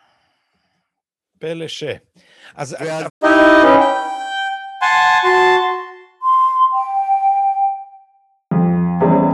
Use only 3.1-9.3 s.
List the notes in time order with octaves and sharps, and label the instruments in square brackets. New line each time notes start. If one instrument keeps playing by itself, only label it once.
[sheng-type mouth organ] D#4 E4 G4 D#5
C#4 B4
G5
F#5 G#5 A5 C6
F#4 A5 C6
[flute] C6
G5
[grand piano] F2
E2 C3 G3 G#3 C#4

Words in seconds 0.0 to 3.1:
פלא ש... אז ועל אתה...